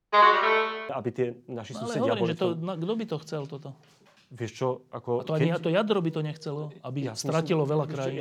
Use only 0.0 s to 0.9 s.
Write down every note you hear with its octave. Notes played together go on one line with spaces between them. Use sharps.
G#3
F#4
G3
A3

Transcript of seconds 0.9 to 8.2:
aby tie naši No, ale susedia boli... že to, na, kto by to chcel toto? Vieš čo, ako... A to ani to jadro by to nechcelo, aby ja stratilo myslím- veľa krajín.